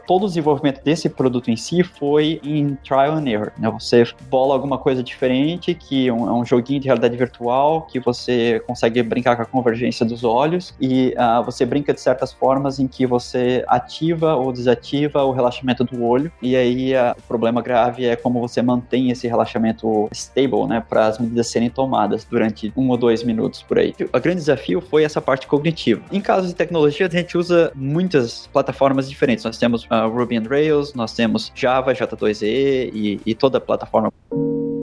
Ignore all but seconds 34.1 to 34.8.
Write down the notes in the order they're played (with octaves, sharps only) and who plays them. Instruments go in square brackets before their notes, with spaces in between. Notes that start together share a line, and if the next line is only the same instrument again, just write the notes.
[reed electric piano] D#3 A#3 C#4 A#4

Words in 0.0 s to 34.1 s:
Todo o desenvolvimento desse produto em si foi em trial and error. Né? Você bola alguma coisa diferente, que é um, um joguinho de realidade virtual, que você consegue brincar com a convergência dos olhos e uh, você brinca de certas formas em que você ativa ou desativa o relaxamento do olho. E aí uh, o problema grave é como você mantém esse relaxamento stable, né, para as medidas serem tomadas durante um ou dois minutos por aí. O grande desafio foi essa parte cognitiva. Em casos de tecnologia, a gente usa muitas plataformas diferentes. Nós temos uh, Ruby on Rails, nós temos Java, J2EE e, e, toda a plataforma